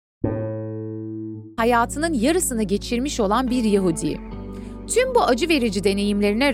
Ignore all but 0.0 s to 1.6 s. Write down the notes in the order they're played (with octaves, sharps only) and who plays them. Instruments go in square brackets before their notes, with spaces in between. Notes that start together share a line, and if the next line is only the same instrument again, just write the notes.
[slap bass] A2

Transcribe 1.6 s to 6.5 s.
hayatının yarısını geçirmiş olan bir Yahudi. Tüm bu acı verici deneyimlerine